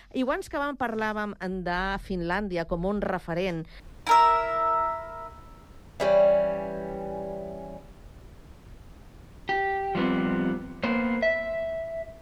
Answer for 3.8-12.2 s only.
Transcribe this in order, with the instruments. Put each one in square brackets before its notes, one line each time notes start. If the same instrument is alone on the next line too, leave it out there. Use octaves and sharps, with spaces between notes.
[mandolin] E4 A#4 E5
[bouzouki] E3 G3 C#4
[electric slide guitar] G4
F3 G3 B3 C4
A#3 B3 C5
E5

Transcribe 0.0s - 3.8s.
igual que abans parlàvem de Finlàndia com un referent